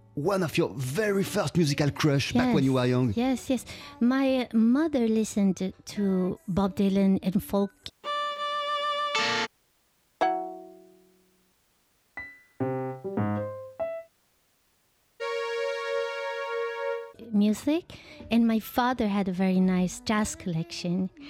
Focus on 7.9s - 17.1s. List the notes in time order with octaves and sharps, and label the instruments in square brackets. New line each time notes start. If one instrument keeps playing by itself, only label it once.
[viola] D5
D5
[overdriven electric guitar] A#3 A4
[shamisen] F#3 E4 F#5
[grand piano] B6
C3
G3
G#2
C5
E5
[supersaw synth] A#4 C#5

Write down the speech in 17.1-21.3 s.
music, and my father had a very nice jazz collection.